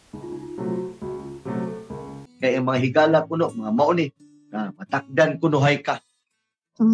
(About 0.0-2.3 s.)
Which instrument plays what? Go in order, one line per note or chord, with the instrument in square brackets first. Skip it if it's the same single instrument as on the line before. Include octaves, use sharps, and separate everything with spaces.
[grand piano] C#2 [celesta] D#4
[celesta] F4
D#4
F4
[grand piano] C3 F#3 A3
[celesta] F4
F#4
[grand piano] C#2 [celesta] F#4
[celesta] F4
[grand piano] C3 F#3 A3 [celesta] F#4
[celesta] A4
[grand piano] C#2 [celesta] A#4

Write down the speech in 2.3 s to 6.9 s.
kay mga higala kuno mga mauni na matakdan kunuhay ka. Mm.